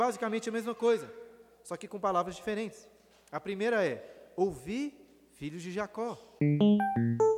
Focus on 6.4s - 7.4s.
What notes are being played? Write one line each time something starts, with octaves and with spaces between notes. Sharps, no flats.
D3
G#3
G5
A#2
A4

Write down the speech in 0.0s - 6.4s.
basicamente a mesma coisa, só que com palavras diferentes. A primeira é: Ouvi, filhos de Jacó.